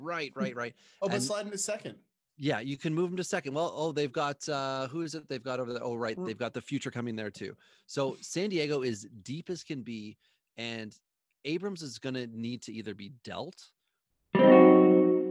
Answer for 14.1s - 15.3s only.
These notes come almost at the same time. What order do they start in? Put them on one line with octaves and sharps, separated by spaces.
G3 C4 D#4 F#3 F#4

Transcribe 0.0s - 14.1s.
Right, right, right. Oh, but and- slide him to second. Yeah, you can move him to second. Well, oh, they've got uh who is it? They've got over there. Oh, right, they've got the future coming there too. So San Diego is deep as can be, and Abrams is gonna need to either be dealt